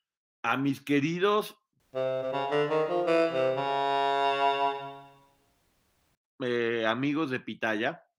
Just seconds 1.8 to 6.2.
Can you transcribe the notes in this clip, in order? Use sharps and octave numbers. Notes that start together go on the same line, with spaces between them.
C3
C3
C#3
D3
D#3
F3
E3
C3
C#3